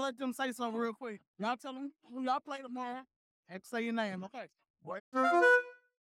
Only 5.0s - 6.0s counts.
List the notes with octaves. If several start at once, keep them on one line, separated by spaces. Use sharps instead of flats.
C4
F5
F4
B4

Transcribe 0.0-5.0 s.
let them say something real quick. Y'all tell them who y'all play tomorrow and say your name, okay? Wait